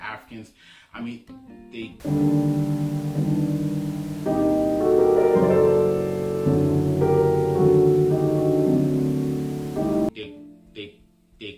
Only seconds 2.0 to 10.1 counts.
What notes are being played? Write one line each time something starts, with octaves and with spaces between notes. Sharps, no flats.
D#2 D3 G3 D4
G1 G2 D#3 D4
C2 A#2 G3 D#4 G4
F#4 A4
G4 A#4
A#4 D5
F#1 F#2 F#3 C5
D5
A4 C5
F#1 F#2 D3 F#3
G4 A#4
D#2 D3 F#3 F#4 A4
D#4 G4
D4 F#4
D2 C3 F#3
A1 A2 G3 D#4 G4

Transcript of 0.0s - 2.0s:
Africans. I mean, they